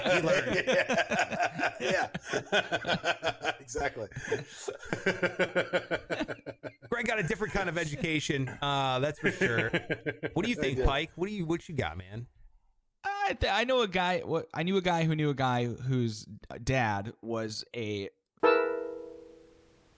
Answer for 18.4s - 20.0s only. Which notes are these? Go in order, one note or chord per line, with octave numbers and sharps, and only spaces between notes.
E4 G#4 A#4 B4 A5 E6